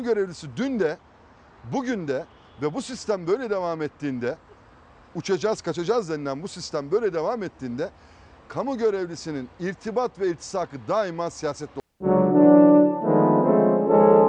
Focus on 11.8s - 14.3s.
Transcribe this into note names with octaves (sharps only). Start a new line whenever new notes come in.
C#2 D3 F#3
D3 E3 F#3 D4
D3 D#3 F3 G#3 A3 B3
D3 F3 G#3 A3 C4 C#4
D#2 F3 G#3 C#4 A4